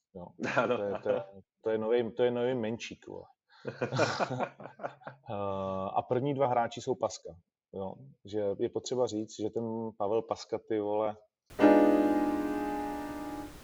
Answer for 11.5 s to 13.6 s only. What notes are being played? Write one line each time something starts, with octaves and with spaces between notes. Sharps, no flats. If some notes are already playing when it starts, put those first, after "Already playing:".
G#3 B3 D4 D#4 F4 G#4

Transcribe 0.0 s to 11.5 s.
Jo. To, je, to, je, to, je nový, to je nový menšík. a první dva hráči jsou Paska. Jo. Že je potřeba říct, že ten Pavel Paska, ty vole,